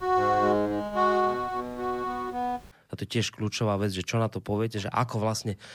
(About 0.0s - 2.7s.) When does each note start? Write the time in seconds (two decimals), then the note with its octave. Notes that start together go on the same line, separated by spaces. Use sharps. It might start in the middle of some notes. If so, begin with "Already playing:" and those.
Already playing: F#4
0.15 G#2
0.42 G#3
0.69 G#3
0.95 F#4
1.23 B2
1.51 B2
1.78 F#4
2.06 B3
2.32 B3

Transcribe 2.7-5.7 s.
a to je tiež kľúčová vec, že čo na to poviete, že ako vlastne